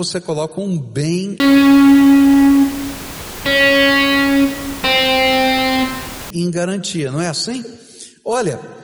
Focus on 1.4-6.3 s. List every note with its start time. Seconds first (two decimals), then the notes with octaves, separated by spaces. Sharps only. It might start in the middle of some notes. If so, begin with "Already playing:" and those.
Already playing: C#4
3.46 C#4
4.84 C4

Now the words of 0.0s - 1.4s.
você coloca um bem